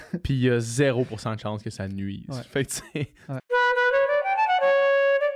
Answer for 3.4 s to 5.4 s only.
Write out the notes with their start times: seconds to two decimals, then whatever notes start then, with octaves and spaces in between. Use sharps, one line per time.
3.51 B4
3.75 B4
3.92 C#5
4.07 D5
4.23 G5
4.36 A5
4.47 F#5
4.60 C#5
5.20 D5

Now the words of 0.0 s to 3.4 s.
puis il y a 0% de chances que ça nuise. Ouais. Fait que c'est Ouais.